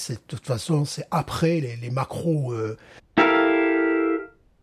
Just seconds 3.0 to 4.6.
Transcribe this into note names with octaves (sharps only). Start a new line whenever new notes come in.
E4 G4 A4 A#4 F5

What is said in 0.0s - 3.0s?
C'est de toute façon c'est après les, les macros euh,